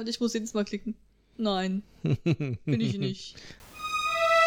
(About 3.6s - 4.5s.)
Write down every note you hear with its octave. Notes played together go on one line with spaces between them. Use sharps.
D#6
E5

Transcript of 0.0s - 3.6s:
Und ich muss jedes Mal klicken. Nein, bin ich nicht.